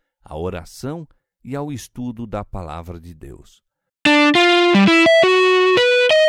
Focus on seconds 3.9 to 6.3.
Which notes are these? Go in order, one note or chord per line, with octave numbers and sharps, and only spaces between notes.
D4
F4
G3
E4
E5
F#4
B4
D#5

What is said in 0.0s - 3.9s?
à oração e ao estudo da Palavra de Deus.